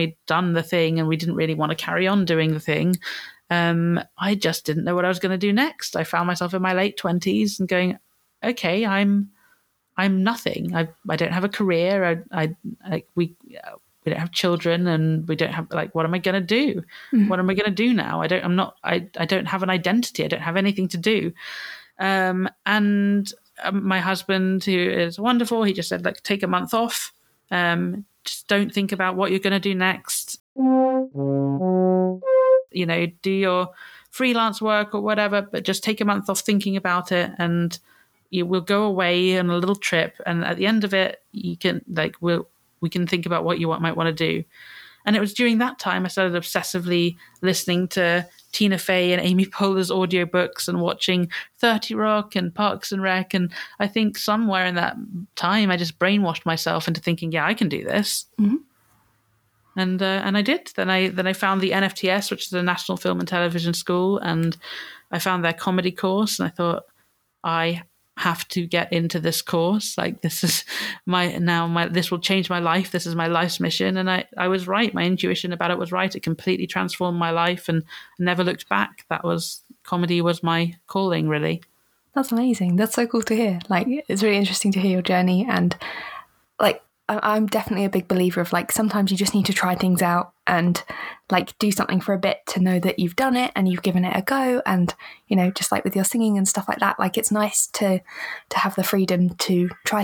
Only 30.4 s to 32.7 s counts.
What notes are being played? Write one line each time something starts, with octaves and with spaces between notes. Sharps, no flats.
C4
C#3
F#3
C5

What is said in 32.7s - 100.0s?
You know, do your freelance work or whatever, but just take a month off thinking about it, and you will go away on a little trip. And at the end of it, you can like we'll we can think about what you might want to do. And it was during that time I started obsessively listening to Tina Fey and Amy Poehler's audiobooks and watching 30 Rock and Parks and Rec. And I think somewhere in that time, I just brainwashed myself into thinking, yeah, I can do this. Mm-hmm. And uh, and I did. Then I then I found the NFTS, which is the National Film and Television School, and I found their comedy course, and I thought I have to get into this course. Like this is my now my this will change my life. This is my life's mission, and I I was right. My intuition about it was right. It completely transformed my life, and never looked back. That was comedy was my calling, really. That's amazing. That's so cool to hear. Like, it's really interesting to hear your journey. And, like, I'm definitely a big believer of like sometimes you just need to try things out and like do something for a bit to know that you've done it and you've given it a go. And, you know, just like with your singing and stuff like that, like it's nice to to have the freedom to try